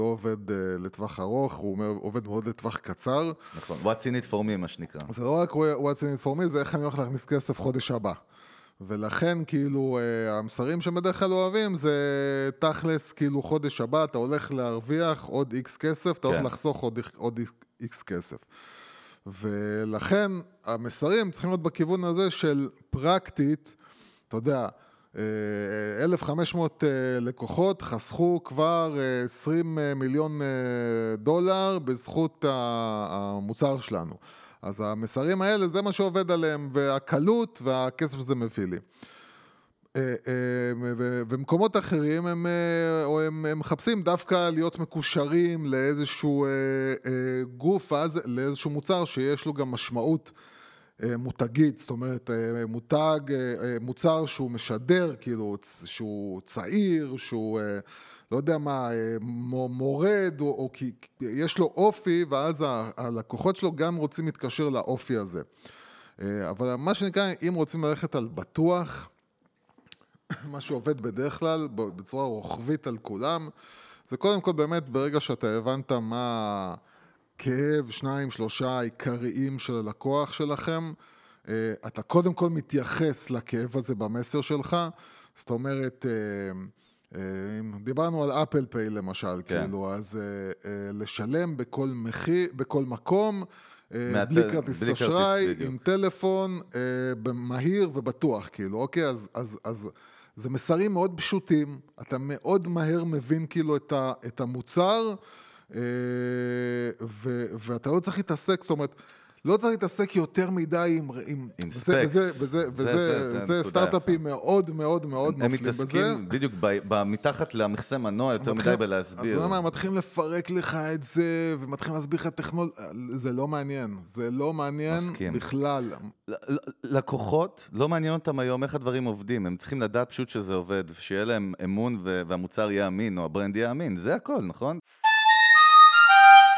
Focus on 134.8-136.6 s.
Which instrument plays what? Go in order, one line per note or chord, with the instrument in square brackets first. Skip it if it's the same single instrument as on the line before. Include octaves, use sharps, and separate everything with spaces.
[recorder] A5
A#6
D#6
F6
G5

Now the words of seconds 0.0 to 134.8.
עובד אה, לטווח ארוך, הוא עובד מאוד לטווח קצר. נכון, what's in it for me, מה שנקרא. זה לא רק what's in it for me, זה איך אני הולך להכניס כסף חודש הבא. ולכן כאילו אה, המסרים שהם בדרך כלל אוהבים זה תכלס כאילו חודש הבא אתה הולך להרוויח עוד איקס כסף, אתה הולך כן. לחסוך עוד, עוד איקס כסף. ולכן המסרים צריכים להיות בכיוון הזה של פרקטית, אתה יודע, אה, 1,500 אה, לקוחות חסכו כבר אה, 20 מיליון אה, דולר בזכות המוצר שלנו. אז המסרים האלה, זה מה שעובד עליהם, והקלות והכסף שזה מביא לי. אה, אה, ומקומות אחרים הם, אה, הם, הם מחפשים דווקא להיות מקושרים לאיזשהו גוף, ואז לאיזשהו מוצר שיש לו גם משמעות מותגית, זאת אומרת מותג, מוצר שהוא משדר, כאילו שהוא צעיר, שהוא לא יודע מה, מו- מורד, או, או כי יש לו אופי, ואז הלקוחות שלו גם רוצים להתקשר לאופי הזה. אבל מה שנקרא, אם רוצים ללכת על בטוח, מה שעובד בדרך כלל, בצורה רוחבית על כולם, זה קודם כל באמת ברגע שאתה הבנת מה הכאב, שניים, שלושה העיקריים של הלקוח שלכם, אה, אתה קודם כל מתייחס לכאב הזה במסר שלך, זאת אומרת, אה, אה, אם דיברנו על אפל פיי למשל, כן. כאילו, אז לשלם בכל מחיר, בכל מקום, מהט- בלי כרטיס אשראי. עם טלפון, מהיר ובטוח, כאילו, אוקיי? אז, אז, אז זה מסרים מאוד פשוטים, אתה מאוד מהר מבין כאילו את, ה, את המוצר, אה, ו, ואתה לא צריך להתעסק, זאת אומרת, לא צריך להתעסק יותר מדי עם... עם, עם ספקס. וזה, וזה, זה- וזה, זה- זה זה נקודה סטארט-אפים מאוד מאוד מאוד הם מפלים בזה. מתעסקים בדיוק ב- ב- מתחת למכסה מנוע יותר מדי מתחילים- בלהסביר. אז למה מתחילים לפרק לך את זה, ומתחילים להסביר לך טכנולוגיה, זה לא מעניין, זה לא מעניין מסכים. בכלל. לקוחות, לא מעניין אותם היום איך הדברים עובדים, הם צריכים לדעת פשוט שזה עובד, שיהיה להם אמון ו- והמוצר יהיה אמין, או ה brand יהיה אמין, זה הכל, נכון?